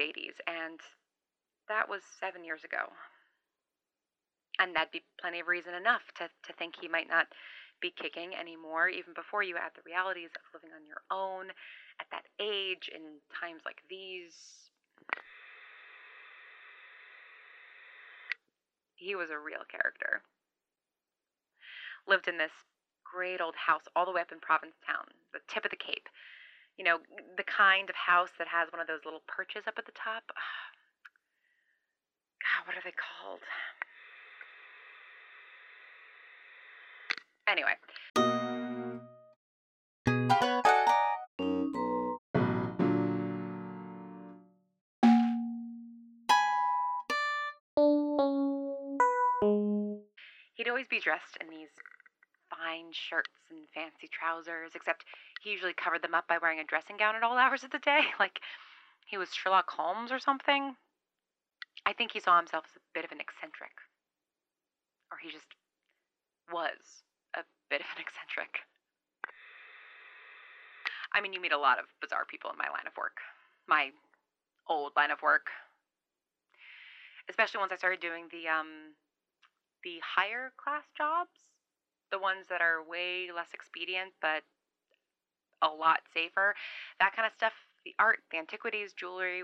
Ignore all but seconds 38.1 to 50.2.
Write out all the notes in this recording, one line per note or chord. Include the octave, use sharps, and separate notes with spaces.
B2 A#3 F#4 D#5
B2 G#4
F4 G4 B5
B3 B4 C#5
F#4 A4 D5 D#5 F5 F#5 G#5
D5 A#5
F#2 C#4 D#4
B1 B4 A#5 C6
A1 B2 F#3
A#2 D3 F#3
A#3 F#5
G#5 B5
D5
D4
C#4
B4
G#3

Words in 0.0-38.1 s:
80s, and that was seven years ago. And that'd be plenty of reason enough to, to think he might not be kicking anymore, even before you add the realities of living on your own at that age in times like these. He was a real character. Lived in this great old house all the way up in Provincetown, the tip of the Cape. You know, the kind of house that has one of those little perches up at the top. Ah, What are they called? Anyway,